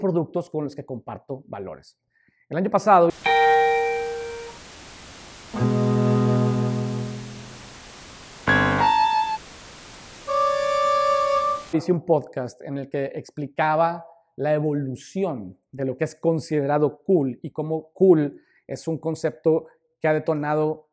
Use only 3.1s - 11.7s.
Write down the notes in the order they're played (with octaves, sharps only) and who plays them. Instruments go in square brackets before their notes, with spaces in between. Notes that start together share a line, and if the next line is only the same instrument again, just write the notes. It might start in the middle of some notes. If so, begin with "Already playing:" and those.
[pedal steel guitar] A#4 G5
[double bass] B2 G#3
[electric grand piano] G1 G#6 [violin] C4
[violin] A5 [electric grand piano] A#5
[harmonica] C#5 D5 D6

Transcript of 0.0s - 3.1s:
productos con los que comparto valores. El año pasado